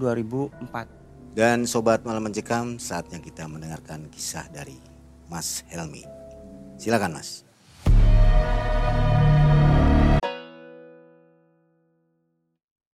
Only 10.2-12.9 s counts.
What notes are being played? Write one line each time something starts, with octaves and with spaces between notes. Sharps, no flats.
E3 B3 B4 C#5 A#5